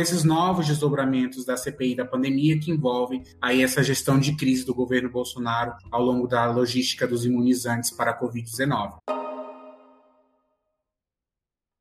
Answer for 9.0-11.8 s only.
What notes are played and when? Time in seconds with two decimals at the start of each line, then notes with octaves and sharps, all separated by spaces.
9.08 C4 D#5 A#5